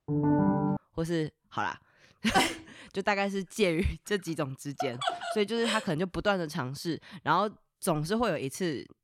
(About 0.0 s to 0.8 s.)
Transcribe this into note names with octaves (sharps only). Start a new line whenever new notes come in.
D3
D4
G3
D3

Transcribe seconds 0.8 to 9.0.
或是好啦。就大概是介于这几种之间，所以就是他可能就不断的尝试，然后总是会有一次